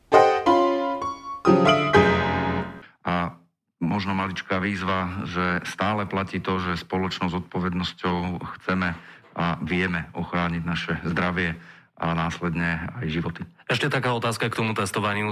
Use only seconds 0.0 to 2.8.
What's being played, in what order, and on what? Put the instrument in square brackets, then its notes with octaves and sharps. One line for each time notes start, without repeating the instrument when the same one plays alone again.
[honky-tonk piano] G4 A4 C5 D#5 F#5 G5
C#4 F4 B5 C6
C#6
C#3 F3 F#3 G4 D#6
D3 E5 F5 D#6 D7 F#7
F1 F#2 G#4 D#6 G6 B6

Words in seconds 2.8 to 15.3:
A možno maličká výzva, že stále platí to, že spoločnou zodpovednosťou chceme a vieme ochrániť naše zdravie a následne aj životy. Ešte taká otázka k tomu testovaniu.